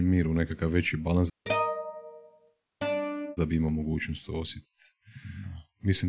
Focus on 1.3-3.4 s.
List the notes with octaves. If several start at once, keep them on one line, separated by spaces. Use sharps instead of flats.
A#4 D#5
D4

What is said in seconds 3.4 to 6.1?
da bi imao mogućnost to osjetiti. Mislim